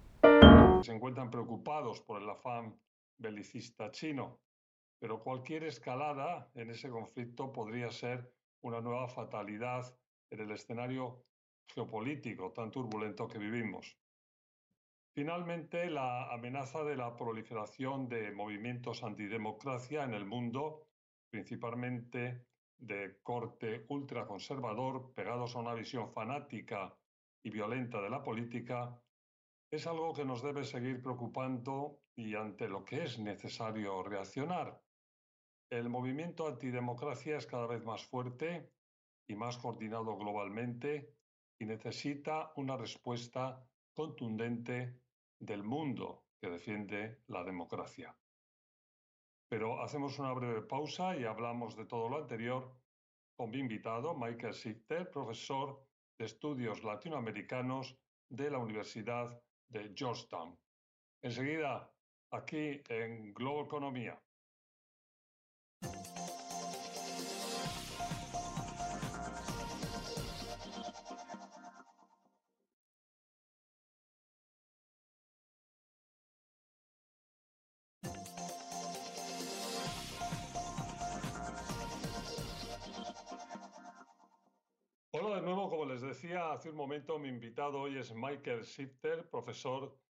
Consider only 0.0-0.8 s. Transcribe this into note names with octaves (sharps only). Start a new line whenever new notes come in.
D4 A#4 D5
E1 C#2 A#2 C#3 F6 G7
F#3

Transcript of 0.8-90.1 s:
se encuentran preocupados por el afán belicista chino pero cualquier escalada en ese conflicto podría ser una nueva fatalidad en el escenario geopolítico tan turbulento que vivimos. Finalmente, la amenaza de la proliferación de movimientos antidemocracia en el mundo, principalmente de corte ultraconservador, pegados a una visión fanática y violenta de la política, es algo que nos debe seguir preocupando y ante lo que es necesario reaccionar. El movimiento antidemocracia es cada vez más fuerte y más coordinado globalmente y necesita una respuesta contundente del mundo que defiende la democracia. Pero hacemos una breve pausa y hablamos de todo lo anterior con mi invitado, Michael Sichter, profesor de estudios latinoamericanos de la Universidad de Georgetown. Enseguida, aquí en Globo Economía. De nuevo, como les decía hace un momento, mi invitado hoy es Michael Shifter, profesor